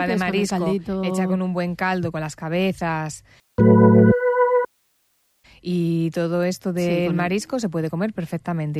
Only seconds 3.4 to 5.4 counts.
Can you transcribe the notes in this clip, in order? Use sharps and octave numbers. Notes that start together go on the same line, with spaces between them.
A2 F#3 A3 B4